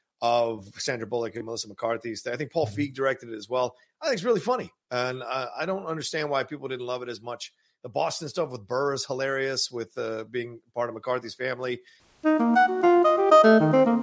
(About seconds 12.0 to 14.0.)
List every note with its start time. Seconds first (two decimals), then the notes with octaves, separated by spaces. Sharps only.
12.25 D#4
12.39 A#3
12.56 F#5
12.68 F#4
12.83 F4
13.05 D#5
13.18 G4
13.31 D#5
13.44 A3
13.60 D#3
13.73 C4
13.86 A#3